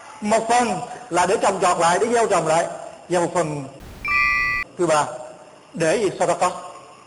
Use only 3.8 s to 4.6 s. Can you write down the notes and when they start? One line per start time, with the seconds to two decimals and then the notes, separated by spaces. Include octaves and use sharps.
4.05 D7
4.08 D6
4.11 B6
4.14 D#7
4.18 C7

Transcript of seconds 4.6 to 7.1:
thứ ba, để gì sao có